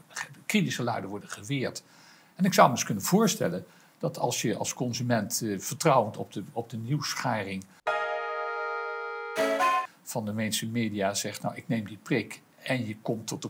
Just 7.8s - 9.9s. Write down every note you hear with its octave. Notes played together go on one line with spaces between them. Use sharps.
G#4 A#4 D#5 F5 G#5
A3 C#4 E5
F#5 C6 A6 D#7